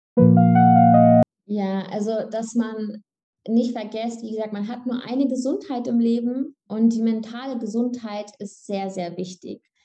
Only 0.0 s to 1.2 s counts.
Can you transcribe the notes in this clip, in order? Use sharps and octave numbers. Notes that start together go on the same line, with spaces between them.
A#2 F3 A#3 B4
F5
F#5
F5
D#5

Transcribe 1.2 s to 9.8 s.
Ja, also dass man nicht vergesst, wie gesagt, man hat nur eine Gesundheit im Leben und die mentale Gesundheit ist sehr, sehr wichtig.